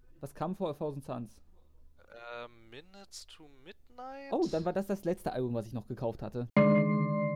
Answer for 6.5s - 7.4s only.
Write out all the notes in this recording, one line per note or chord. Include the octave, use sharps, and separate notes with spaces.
D3 D#3 G#3 D5 C6 C7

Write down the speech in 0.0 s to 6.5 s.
Was kam vor A Thousand Suns? Äh, Minutes to Midnight? Oh, dann war das das letzte Album, was ich noch gekauft hatte.